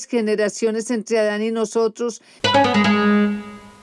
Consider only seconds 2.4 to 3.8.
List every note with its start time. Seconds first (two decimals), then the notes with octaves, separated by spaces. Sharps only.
2.44 B4
2.54 C#4
2.64 B3
2.74 G#3
2.84 G#3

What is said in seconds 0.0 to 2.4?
generaciones entre Adán y nosotros,